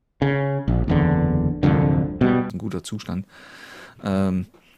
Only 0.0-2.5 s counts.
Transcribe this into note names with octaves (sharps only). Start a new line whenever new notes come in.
C#3
A#1
F#1 E2 D3
D1 C2 F2 D3
B2 G3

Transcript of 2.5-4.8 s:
ist ein guter Zustand. Ähm,